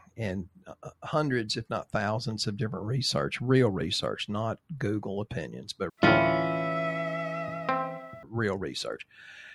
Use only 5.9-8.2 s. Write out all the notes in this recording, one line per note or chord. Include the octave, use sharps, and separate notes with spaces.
D2 A2 E3 C#4 E4 F4 E5
C4